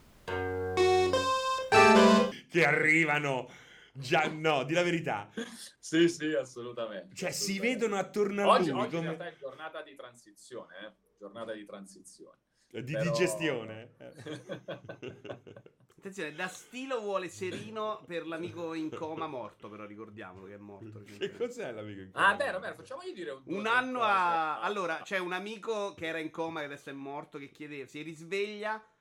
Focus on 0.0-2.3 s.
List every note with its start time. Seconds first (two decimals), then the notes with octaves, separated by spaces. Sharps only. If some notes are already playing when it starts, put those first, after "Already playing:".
0.28 F#2
0.77 F#4
1.13 C5
1.72 G#3 A3 G4 G5 A5 E6
1.95 G3 B4 C5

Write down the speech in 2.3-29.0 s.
che arrivano. Già, no, di la verità. Sì, sì, assolutamente. Cioè, si assolutamente. vedono attorno a Oggi, lui oggi in come... realtà è giornata di transizione, eh? giornata di transizione. Di Però- digestione. Attenzione, da stilo vuole Serino per l'amico in coma morto, però ricordiamolo che è morto. che cos'è l'amico in ah, coma? vero, vero, facciamogli dire un, Un anno a... Allora, c'è un amico che era in coma, che adesso è morto, che chiedeva, si risveglia,